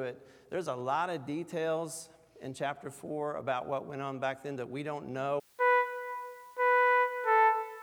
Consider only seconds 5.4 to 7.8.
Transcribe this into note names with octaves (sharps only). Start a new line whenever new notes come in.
B4
B4
A4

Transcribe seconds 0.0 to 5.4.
it. There's a lot of details in chapter 4 about what went on back then that we don't know.